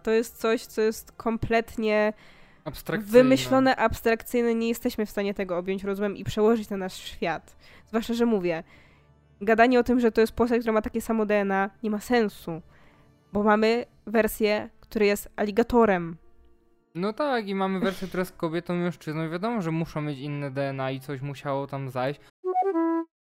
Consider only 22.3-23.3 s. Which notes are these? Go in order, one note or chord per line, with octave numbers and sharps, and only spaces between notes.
F#4
F#5
G4
E4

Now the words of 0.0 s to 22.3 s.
To jest coś, co jest kompletnie wymyślone, abstrakcyjne, nie jesteśmy w stanie tego objąć rozumem i przełożyć na nasz świat. Zwłaszcza, że mówię, gadanie o tym, że to jest postać, która ma takie samo DNA, nie ma sensu, bo mamy wersję, która jest aligatorem. No tak, i mamy wersję, która jest kobietą i mężczyzną. I wiadomo, że muszą mieć inne DNA i coś musiało tam zajść.